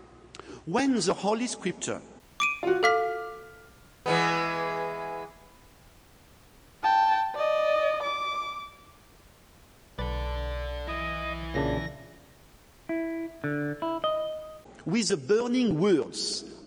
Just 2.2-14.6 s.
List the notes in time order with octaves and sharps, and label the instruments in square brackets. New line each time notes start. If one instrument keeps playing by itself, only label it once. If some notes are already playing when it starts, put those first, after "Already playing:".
[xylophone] D6 D7 D#7
[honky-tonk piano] F4 F#4
[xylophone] A4 F5 B6 [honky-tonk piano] D6 F6
[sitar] E3 G#3 B3
[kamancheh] G5 A5
D5 D#5
D6
[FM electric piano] B1 [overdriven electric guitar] A4 D5 [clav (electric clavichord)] B4
[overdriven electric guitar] E3 E4 [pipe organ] D#5
[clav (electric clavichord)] A#2 C#3 D4 [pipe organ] A#6
[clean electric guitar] E4
D3
E4
D#5